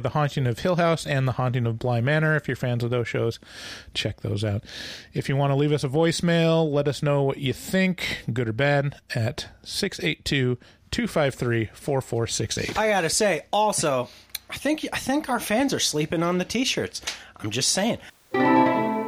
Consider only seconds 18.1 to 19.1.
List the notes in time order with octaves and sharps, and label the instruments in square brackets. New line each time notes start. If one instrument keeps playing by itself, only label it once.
[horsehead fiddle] C4 [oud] G4
[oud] D4
E4
E4
E4
[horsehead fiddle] A3